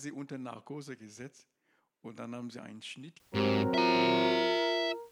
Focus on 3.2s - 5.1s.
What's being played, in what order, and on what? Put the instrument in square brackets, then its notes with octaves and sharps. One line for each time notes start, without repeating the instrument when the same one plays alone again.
[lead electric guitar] G#2 [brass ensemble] F#3 C4 [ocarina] G4 [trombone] A#4
[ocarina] F4 [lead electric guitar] E5 A#5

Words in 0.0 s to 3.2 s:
sie unter Narkose gesetzt und dann haben sie einen Schnitt